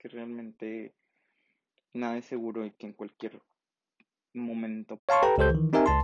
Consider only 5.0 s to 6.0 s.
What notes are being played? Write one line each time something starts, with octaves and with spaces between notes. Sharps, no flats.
C#5 F5 A5 C6 C#6
G4 A4 B4 G5 A#5
C#2 G4 A4 C5 G6
D#3 E3
C4 D#4 G4 A#4 E5 G#5
C#2 A5 C6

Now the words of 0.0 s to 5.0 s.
que realmente nada es seguro y que en cualquier momento